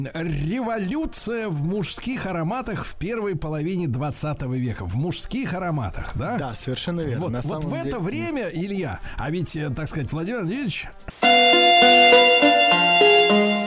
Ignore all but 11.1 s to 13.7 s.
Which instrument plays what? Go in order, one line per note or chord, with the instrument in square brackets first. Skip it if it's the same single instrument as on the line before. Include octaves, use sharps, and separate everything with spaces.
[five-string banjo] B3 [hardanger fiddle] F5
[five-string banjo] F4
B3
B4
[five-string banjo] D4 [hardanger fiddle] F5
[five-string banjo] F3
G#4
G#3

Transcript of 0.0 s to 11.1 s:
Революция в мужских ароматах в первой половине 20 века. В мужских ароматах, да? Да, совершенно верно. Вот, На вот в это деле- время, Илья, а ведь, э, так сказать, Владимир Владимирович,